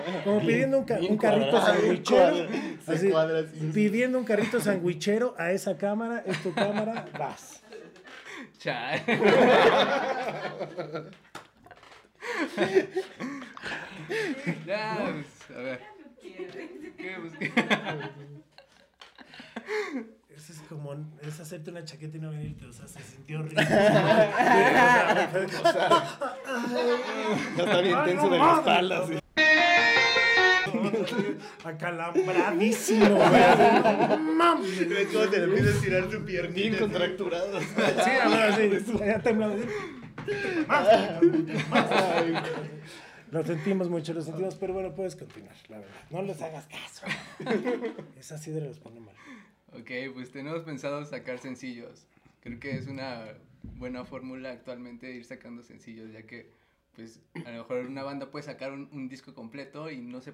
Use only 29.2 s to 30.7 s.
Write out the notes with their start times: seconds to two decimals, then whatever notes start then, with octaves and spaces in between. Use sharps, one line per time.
29.38 D#4
29.57 F4
29.77 A#4
29.97 C5
30.17 A#4
30.37 F#4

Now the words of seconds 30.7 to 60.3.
no, no, Acalambradísimo, güey. así, no mames. ¿Ves cómo te le empieza a estirar tu piernita? Bien contracturado. Sí, ahora sí, ya temblaba. Lo sentimos mucho, lo sentimos, pero bueno, puedes continuar, la verdad. No les hagas caso. Esa sí les pone mal. Ok, pues tenemos pensado sacar sencillos. Creo que es una buena fórmula actualmente ir sacando sencillos, ya que pues a lo mejor una banda puede sacar un, un disco completo y no se